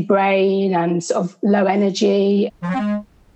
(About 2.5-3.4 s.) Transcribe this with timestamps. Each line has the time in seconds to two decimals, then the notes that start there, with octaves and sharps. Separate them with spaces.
2.63 F3
2.68 F#3
2.74 C4
2.79 G#3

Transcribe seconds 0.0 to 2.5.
brain and sort of low energy,